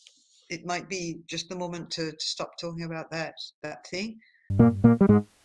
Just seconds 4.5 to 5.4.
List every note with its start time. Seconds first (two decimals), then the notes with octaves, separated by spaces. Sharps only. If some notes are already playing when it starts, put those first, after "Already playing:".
Already playing: G2
4.59 A#2 A#3
4.84 A#2 A#3
5.01 G3
5.09 G#2 G#3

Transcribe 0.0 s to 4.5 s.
it might be just the moment to, to stop talking about that that thing.